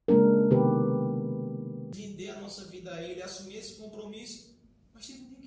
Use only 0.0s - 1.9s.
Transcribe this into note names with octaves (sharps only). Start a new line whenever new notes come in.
C#3 G#3 A#3 D4 A#4
C3 D#3 B3 G4 B4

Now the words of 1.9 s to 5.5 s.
render a nossa vida a Ele, assumir esse compromisso. Mas teve um dia que